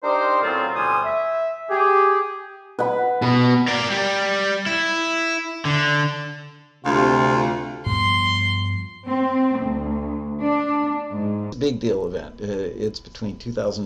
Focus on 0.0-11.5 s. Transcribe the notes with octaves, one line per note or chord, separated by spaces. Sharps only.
D4 D#4 G4 A#4 C5
A2 C#3 F#3 C4 F4
D2 B2 G3 C5 G#5 D#6
E5
G4 G#4
B4 F#5 B5
B2 B4
A#4 D5
G3
E4
D3
D2 C3 F4
G2 F3 B3 C6
C4
D2
D4
G#2